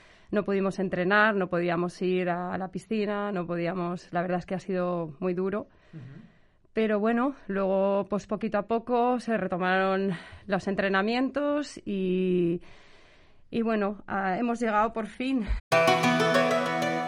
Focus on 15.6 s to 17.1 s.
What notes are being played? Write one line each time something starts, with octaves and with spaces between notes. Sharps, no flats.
E3 G4
F#4
B3 G4
A4
E3 C#5
E5
B3
D5